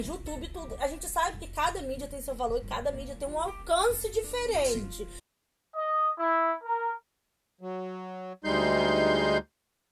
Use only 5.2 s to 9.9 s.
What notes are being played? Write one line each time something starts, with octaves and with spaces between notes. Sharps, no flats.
D#5
E4
A#4
F#3
D2 G3 G#3 D#4 C6 G6